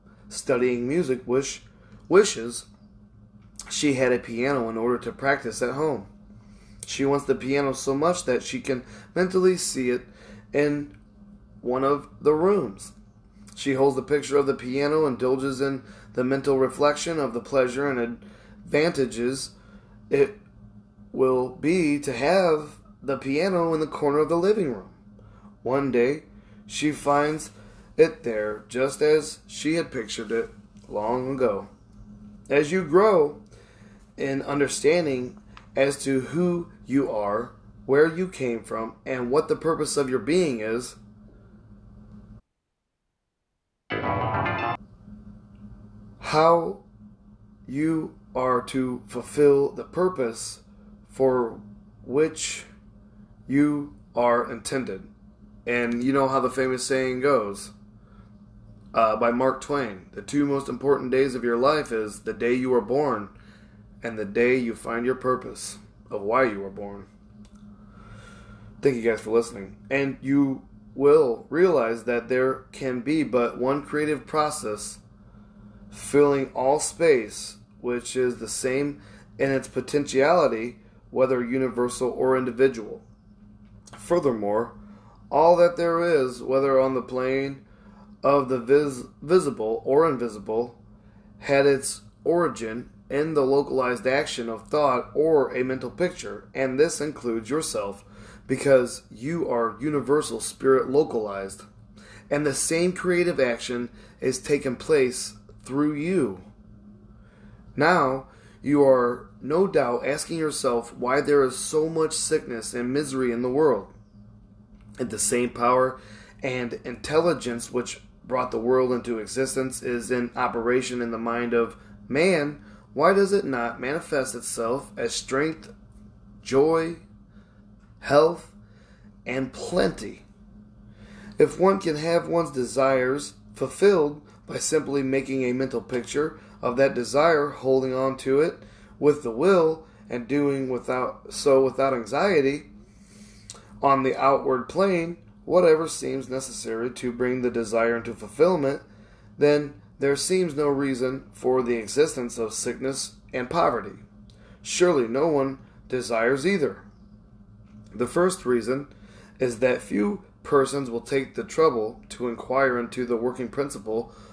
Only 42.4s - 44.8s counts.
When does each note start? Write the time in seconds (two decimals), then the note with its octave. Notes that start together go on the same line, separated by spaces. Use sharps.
43.90 G#1 B3 E4 C5 F5 F#5
44.03 E2 G2 B2
44.21 A2
44.34 G2 C#3 G3
44.45 F3 F4 D5
44.59 A#2 A5